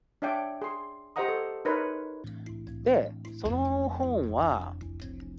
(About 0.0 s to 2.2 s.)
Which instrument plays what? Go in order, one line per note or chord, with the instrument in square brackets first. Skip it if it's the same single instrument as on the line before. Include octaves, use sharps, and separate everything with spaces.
[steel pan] D4 C#5 D5 E5 G5
G#4 C6
G4 C5 D#5 F#5 A#5 D#6
A4
D#4 A#4 B4 C#5 C6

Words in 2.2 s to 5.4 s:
でその本は